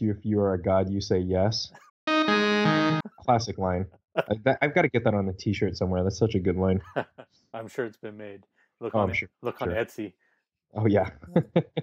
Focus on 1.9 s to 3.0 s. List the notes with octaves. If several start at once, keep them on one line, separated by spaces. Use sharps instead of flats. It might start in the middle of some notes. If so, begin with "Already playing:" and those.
D#4
G#3
D#3